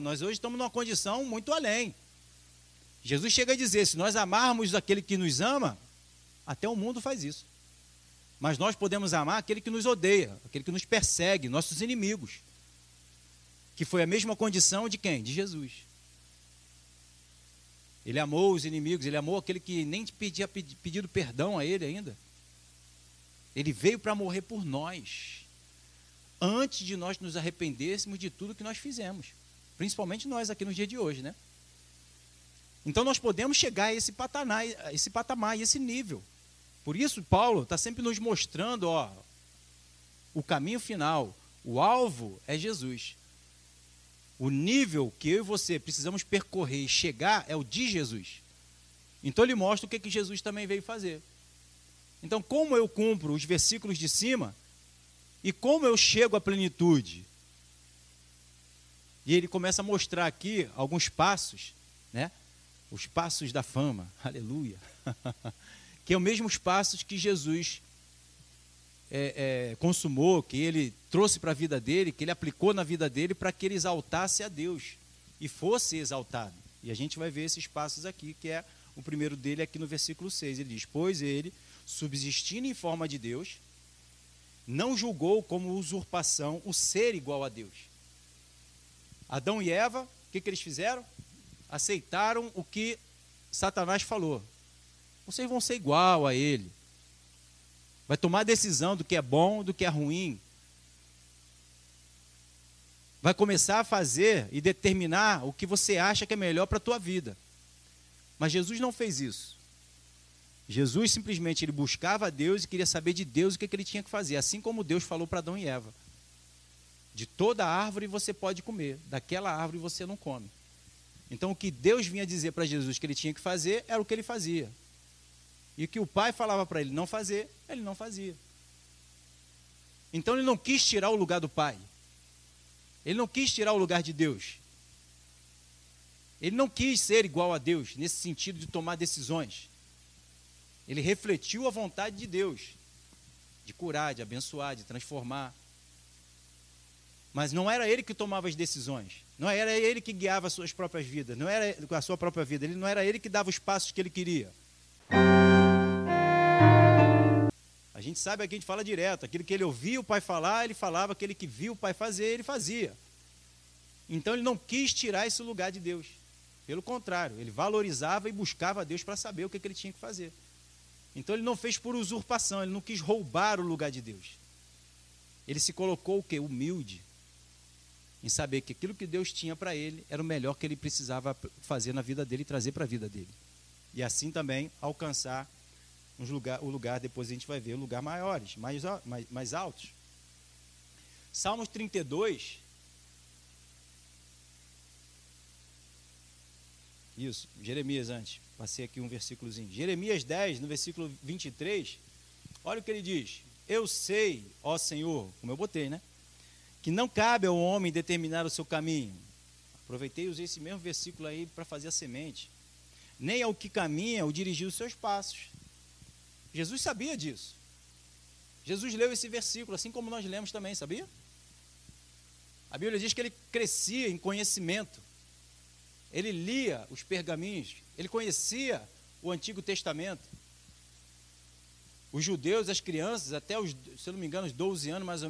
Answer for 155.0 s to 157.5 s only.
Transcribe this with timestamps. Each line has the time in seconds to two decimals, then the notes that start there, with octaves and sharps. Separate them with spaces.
155.11 F#2 C3 G5 A#6
155.50 G6
156.07 D#3 F4
156.59 A2 D#4 F#4
156.97 D4 A4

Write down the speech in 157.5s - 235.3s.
A gente sabe aqui, a gente fala direto. Aquilo que ele ouvia o pai falar, ele falava. Aquele que viu o pai fazer, ele fazia. Então ele não quis tirar esse lugar de Deus. Pelo contrário, ele valorizava e buscava a Deus para saber o que, que ele tinha que fazer. Então ele não fez por usurpação, ele não quis roubar o lugar de Deus. Ele se colocou o quê? Humilde, em saber que aquilo que Deus tinha para ele era o melhor que ele precisava fazer na vida dele e trazer para a vida dele. E assim também alcançar lugar, o lugar, depois a gente vai ver, o lugar maiores, mais, mais, mais altos. Salmos 32. Isso, Jeremias antes. Passei aqui um versículozinho. Jeremias 10, no versículo 23. Olha o que ele diz. Eu sei, ó Senhor, como eu botei, né? que não cabe ao homem determinar o seu caminho. Aproveitei e usei esse mesmo versículo aí para fazer a semente. Nem ao que caminha o dirigir os seus passos. Jesus sabia disso. Jesus leu esse versículo, assim como nós lemos também, sabia? A Bíblia diz que ele crescia em conhecimento. Ele lia os pergaminhos, ele conhecia o Antigo Testamento. Os judeus, as crianças, até os, se não me engano, os 12 anos mais ou